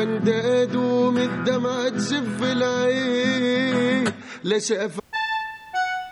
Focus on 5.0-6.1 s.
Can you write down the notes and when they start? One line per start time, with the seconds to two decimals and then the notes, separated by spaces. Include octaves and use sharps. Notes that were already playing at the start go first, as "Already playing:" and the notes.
5.13 A5
5.74 F#5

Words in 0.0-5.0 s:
انداد ومن الدمع تجف العين. لا شاف